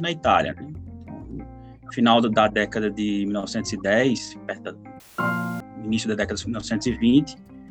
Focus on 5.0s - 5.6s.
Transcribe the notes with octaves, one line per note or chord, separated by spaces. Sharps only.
A#2 F3 C6 F6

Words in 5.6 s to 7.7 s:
início da década de 1920,